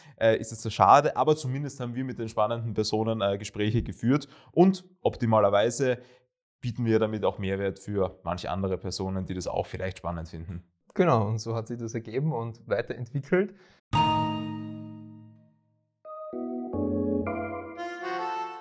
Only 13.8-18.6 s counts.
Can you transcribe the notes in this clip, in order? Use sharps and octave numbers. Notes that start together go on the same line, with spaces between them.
A2 D#3 D#5 A#5 D#6
D#5
B3 E4 F#4
F#2 A3 B3 D4 G#4 C#5
E4 B4 F5 C6 D6
F4
F3 F#4
A4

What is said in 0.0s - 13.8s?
äh, ist es so schade, aber zumindest haben wir mit den spannenden Personen äh, Gespräche geführt und optimalerweise bieten wir damit auch Mehrwert für manche andere Personen, die das auch vielleicht spannend finden. Genau, und so hat sich das ergeben und weiterentwickelt